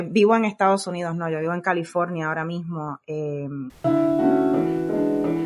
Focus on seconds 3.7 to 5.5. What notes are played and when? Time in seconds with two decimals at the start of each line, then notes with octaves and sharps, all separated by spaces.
3.84 D3 E4
4.19 A3 C#4 F#4
4.54 E3
4.89 G#3 D4
5.24 E3